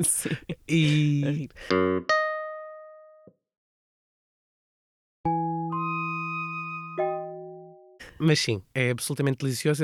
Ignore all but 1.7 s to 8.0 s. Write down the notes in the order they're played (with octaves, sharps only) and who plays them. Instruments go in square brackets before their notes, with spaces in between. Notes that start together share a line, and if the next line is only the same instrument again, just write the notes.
[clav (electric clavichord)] F#2
D#5
[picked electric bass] E3 [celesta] G#5
[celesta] C6 [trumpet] D#6
[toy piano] F#4 D#5 G5